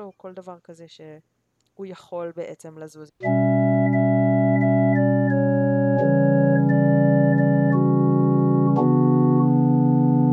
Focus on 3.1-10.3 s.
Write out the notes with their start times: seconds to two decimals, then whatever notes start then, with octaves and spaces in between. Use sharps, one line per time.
3.23 B2 G3 C#4 E5
3.93 E5
4.61 E5
4.96 D5
5.31 C#5
6.00 C#3 E3 G3 C#4
6.69 D5
7.38 D5
7.73 F#4
8.77 C#3 E3 B3 D4 F#4